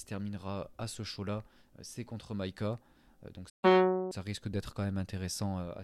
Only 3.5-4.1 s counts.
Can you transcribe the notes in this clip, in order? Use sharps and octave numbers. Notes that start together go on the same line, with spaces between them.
F#3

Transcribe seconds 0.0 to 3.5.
se terminera à ce show-là, c'est contre Maika. donc